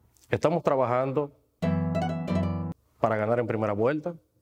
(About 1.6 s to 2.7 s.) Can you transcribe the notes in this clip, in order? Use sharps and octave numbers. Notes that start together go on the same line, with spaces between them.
F#2 E3 B3 E5
E5
F#5
E5
F#2 E3 B3 D5
E5
D5